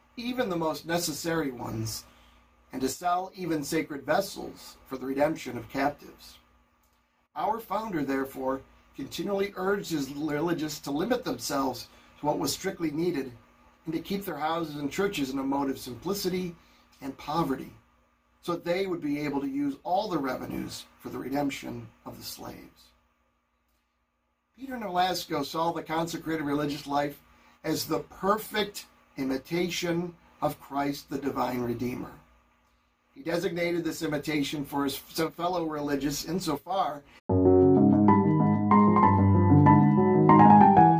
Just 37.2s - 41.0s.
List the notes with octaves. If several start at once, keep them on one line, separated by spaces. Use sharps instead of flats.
F#2
F#3
C#3
G#2
G#2
G3 A5 B5
D#3
G#2
G#2
G#3 A#5 C6
F3
C6
G2 A5 B5
G2
F3
D3
G#2 A5 B5
G#2
F#3
D#3
G#2 A#5 C6
G#5 A#5
G#2
G#5 A#5
G3 G5 A5
E3 F#5 G#5